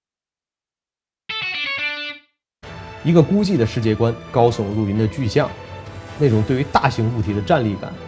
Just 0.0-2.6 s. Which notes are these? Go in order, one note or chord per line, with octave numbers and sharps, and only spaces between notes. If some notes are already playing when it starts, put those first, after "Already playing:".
A4
F#4
D4
C#5
D4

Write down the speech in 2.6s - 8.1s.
一个孤寂的世界观、高耸入云的巨像，那种对于大型物体的战力感、